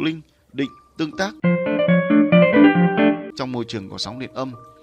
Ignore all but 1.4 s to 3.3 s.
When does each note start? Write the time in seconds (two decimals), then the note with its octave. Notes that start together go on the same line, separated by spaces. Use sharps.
1.44 F3 C5
1.66 A3 D4
1.79 D5
1.88 F3 C#5
2.10 A3 D4
2.32 F3 D5
2.42 C5
2.53 A3 D4 B4
2.64 G4
2.75 F3
2.97 A3 D4